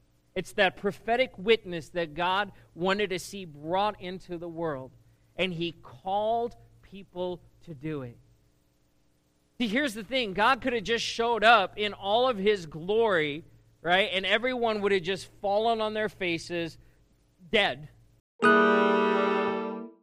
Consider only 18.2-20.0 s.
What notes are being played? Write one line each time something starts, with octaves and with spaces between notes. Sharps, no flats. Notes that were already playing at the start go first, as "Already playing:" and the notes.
G3 A#3 E4 G#4 A4 D#6 F#6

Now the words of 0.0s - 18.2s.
It's that prophetic witness that God wanted to see brought into the world, and He called people to do it. See, here's the thing God could have just showed up in all of His glory right? And everyone would have just fallen on their faces dead